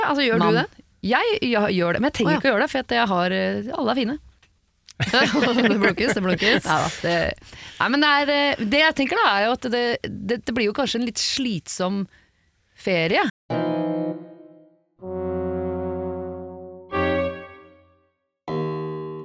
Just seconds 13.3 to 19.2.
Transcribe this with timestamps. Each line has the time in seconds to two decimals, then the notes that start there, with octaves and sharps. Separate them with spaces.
13.50 E3 F3 D#4
15.02 F2 F#3
16.93 F2 D#4 G4 C#5
18.48 D#2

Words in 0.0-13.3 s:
Altså, gjør man du det? Jeg, jeg gjør det, men jeg trenger oh, ja. ikke å gjøre det, for at jeg har eh, Alle er fine. det blunkes, det blunkes. Det, nei, men det, er, eh, det jeg tenker da, er jo at det, det, det blir jo kanskje en litt slitsom ferie.